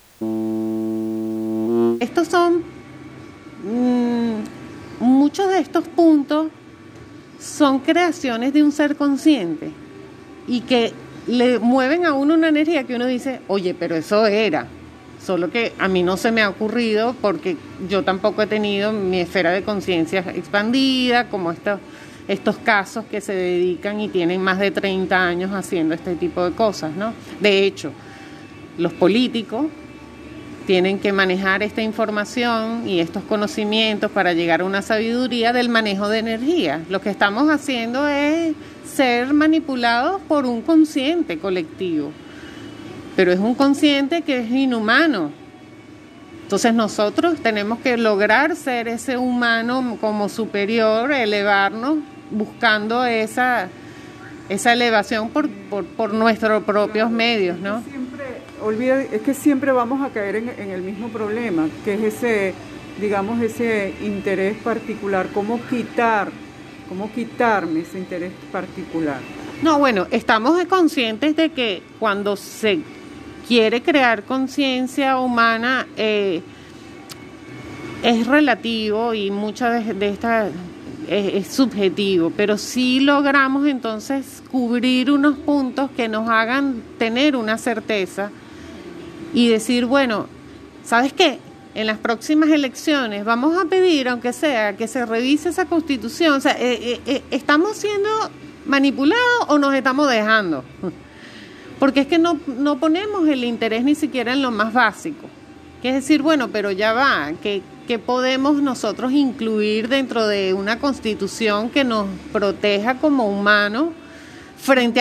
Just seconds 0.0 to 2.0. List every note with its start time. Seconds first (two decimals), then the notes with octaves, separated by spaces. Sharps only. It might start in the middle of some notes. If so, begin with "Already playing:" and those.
0.21 A2
1.66 A#2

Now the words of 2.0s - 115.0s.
estos son, mm, muchos de estos puntos son creaciones de un ser consciente y que le mueven a uno una energía que uno dice, oye, pero eso era. Solo que a mí no se me ha ocurrido porque yo tampoco he tenido mi esfera de conciencia expandida, como estos, estos casos que se dedican y tienen más de 30 años haciendo este tipo de cosas, ¿no? De hecho, los políticos tienen que manejar esta información y estos conocimientos para llegar a una sabiduría del manejo de energía. Lo que estamos haciendo es ser manipulados por un consciente colectivo, pero es un consciente que es inhumano. Entonces nosotros tenemos que lograr ser ese humano como superior, elevarnos, buscando esa, esa elevación por, por, nuestros propios medios, ¿no? Siempre, olvida, es que siempre vamos a caer en, en el mismo problema, que es ese, digamos, ese interés particular, cómo quitar ¿Cómo quitarme ese interés particular? No, bueno, estamos conscientes de que cuando se quiere crear conciencia humana eh, es relativo y muchas de, estas es, subjetivo, pero sí logramos entonces cubrir unos puntos que nos hagan tener una certeza y decir, bueno, ¿sabes qué? En las próximas elecciones vamos a pedir, aunque sea, que se revise esa constitución. O sea, eh, eh, eh, ¿estamos siendo manipulados o nos estamos dejando? Porque es que no, no ponemos el interés ni siquiera en lo más básico. Que es decir, bueno, pero ya va, que, podemos nosotros incluir dentro de una constitución que nos proteja como humanos frente